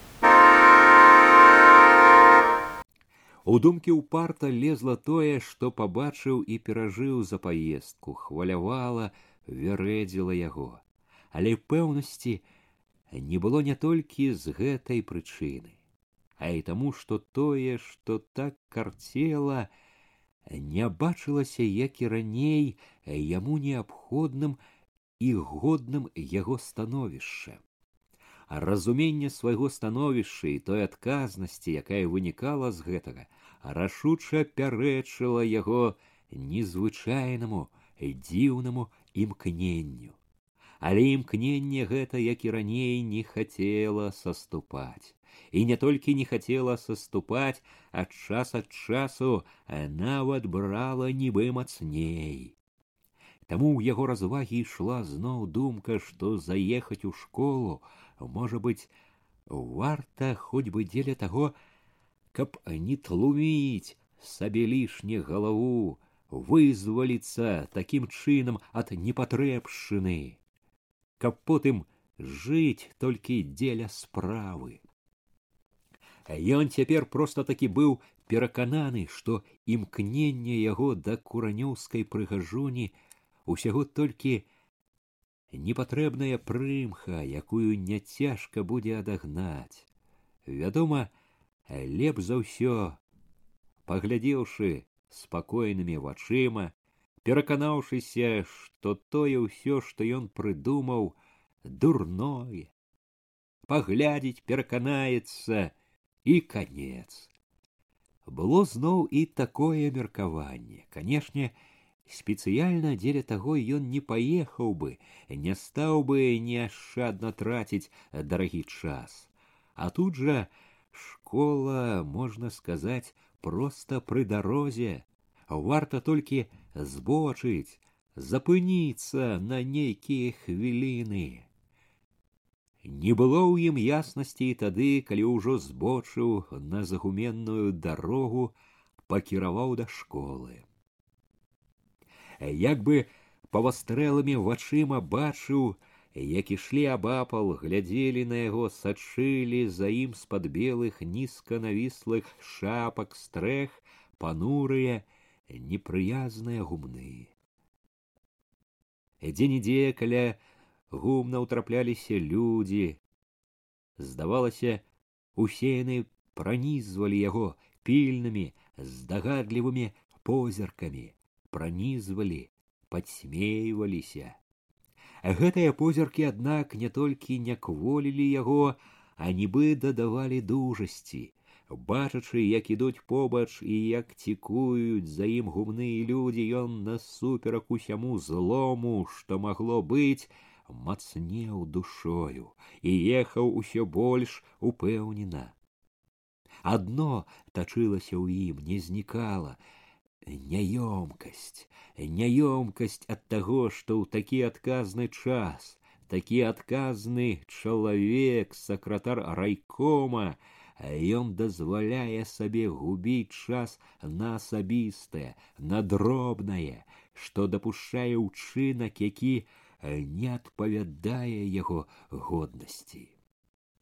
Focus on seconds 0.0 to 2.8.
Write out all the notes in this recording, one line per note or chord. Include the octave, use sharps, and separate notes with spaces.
A#3 C4 D#4 F4 A4 A#4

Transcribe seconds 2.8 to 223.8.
У думкі ўпарта лезла тое, што пабачыў і перажыў за паездку, хвалявала, вярэдзіла яго. Але пэўнасці не было не толькі з гэтай прычыны, а і таму, што тое, што так карцела, не бачылася, як і раней яму неабходным і годным яго становішча разуменне свайго становішча і той адказнасці, якая вынікала з гэтага, рашуча пярэчыла яго незвычайнаму дзіўнаму імкненню. Але імкненне гэта, як і раней не хацела саступаць. І не толькі не хацела саступаць, ад час ад часу нават брала нібы мацней. Таму ў яго развагі ішла зноў думка, што заехаць у школу можа быць варта хоць бы дзеля таго каб не тлуміць сабе лішне галаву вызваліцца такім чынам ад непатрэбшчыны каб потым жыць толькі дзеля справы ён цяпер проста такі быў перакананы што імкненне яго да куранёўскай прыгажуні усяго толькі непатрэбная прымха, якую няцяжка будзе адагнаць. Вядома, лепш за ўсё, паглядзеўшы спакойнымі вачыма, пераканаўшыся, што тое ўсё, што ён прыдумаў, дурное, паглядзець пераканаецца і канец. Было зноў і такое меркаванне, канешне, спецыяльна дзеля таго ён не паехаў бы не стаў бы неашчадна траціць дарагі час а тут жа школа можна сказаць проста пры дарозе варта толькі збочыць запыніцца на нейкія хвіліны не было ў ім яснасці і тады калі ўжо збочыў на загуменную дарогу пакіраваў да школы як бы павастрэлымі вачыма бачыў, як ішлі абапал, глядзелі на яго, сачылі за ім з-пад белых нізка навіслых шапак стрэх, панурыя, непрыязныя гумны. Дзе-нідзе каля гумна ўтрапляліся людзі. Здавалася, усе яны пранізвалі яго пільнымі, здагадлівымі позіркамі, пранізвалі, падсмейваліся. Гэтыя позіркі, аднак, не толькі не кволілі яго, а нібы дадавалі дужасці, бачачы, як ідуць побач і як цікуюць за ім гумныя людзі, ён насуперак усяму злому, што магло быць, мацнеў душою і ехаў усё больш упэўнена. Адно тачылася ў ім, не знікала, няёмкасць, няёмкасць ад таго, што ў такі адказны час, такі адказны чалавек, сакратар райкома, ён дазваляе сабе губіць час на асабістае, на дробнае, што дапушчае ўчынак, які не адпавядае яго годнасці.